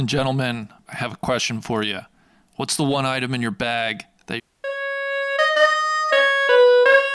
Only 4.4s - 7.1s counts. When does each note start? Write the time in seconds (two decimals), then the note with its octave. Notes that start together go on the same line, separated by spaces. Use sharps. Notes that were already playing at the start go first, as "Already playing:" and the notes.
4.64 C#5
5.38 D#5
5.56 D#5
6.12 C#5
6.49 B4
6.85 C#5